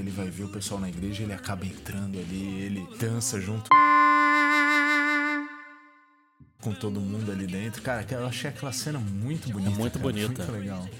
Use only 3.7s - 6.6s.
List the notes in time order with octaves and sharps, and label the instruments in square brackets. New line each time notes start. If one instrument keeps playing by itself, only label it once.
[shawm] D4 [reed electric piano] C6